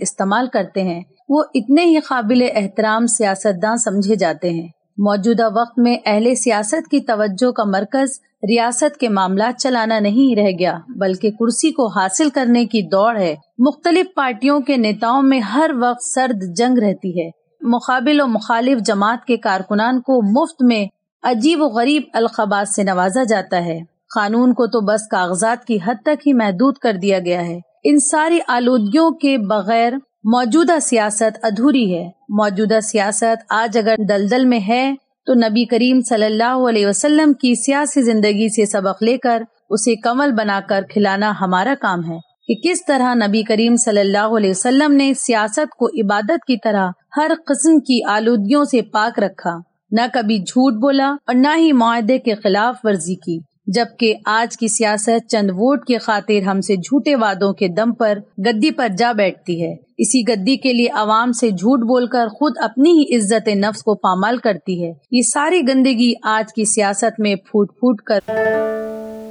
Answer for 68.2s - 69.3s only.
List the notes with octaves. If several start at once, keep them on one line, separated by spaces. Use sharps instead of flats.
A3
A4
A3
D4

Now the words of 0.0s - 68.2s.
استعمال کرتے ہیں۔ وہ اتنے ہی قابل احترام سیاست داں سمجھے جاتے ہیں۔ موجودہ وقت میں اہل سیاست کی توجہ کا مرکز ریاست کے معاملات چلانا نہیں رہ گیا، بلکہ کرسی کو حاصل کرنے کی دوڑ ہے۔ مختلف پارٹیوں کے نیتاؤں میں ہر وقت سرد جنگ رہتی ہے۔ مقابل و مخالف جماعت کے کارکنان کو مفت میں عجیب و غریب القبات سے نوازا جاتا ہے۔ قانون کو تو بس کاغذات کی حد تک ہی محدود کر دیا گیا ہے۔ ان ساری آلودگیوں کے بغیر موجودہ سیاست ادھوری ہے۔ موجودہ سیاست آج اگر دلدل میں ہے تو نبی کریم صلی اللہ علیہ وسلم کی سیاسی زندگی سے سبق لے کر اسے کمل بنا کر کھلانا ہمارا کام ہے کہ کس طرح نبی کریم صلی اللہ علیہ وسلم نے سیاست کو عبادت کی طرح ہر قسم کی آلودگیوں سے پاک رکھا، نہ کبھی جھوٹ بولا اور نہ ہی معاہدے کے خلاف ورزی کی۔ جبکہ آج کی سیاست چند ووٹ کی خاطر ہم سے جھوٹے وعدوں کے دم پر گدی پر جا بیٹھتی ہے۔ اسی گدی کے لیے عوام سے جھوٹ بول کر خود اپنی ہی عزت نفس کو پامال کرتی ہے۔ یہ ساری گندگی آج کی سیاست میں پھوٹ پھوٹ کر